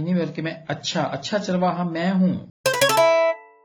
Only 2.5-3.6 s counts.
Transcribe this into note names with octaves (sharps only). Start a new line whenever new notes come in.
C5
B4
C#5
A4
E4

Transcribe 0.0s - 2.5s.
نہیں، بلکہ میں اچھا اچھا چرواہا میں ہوں۔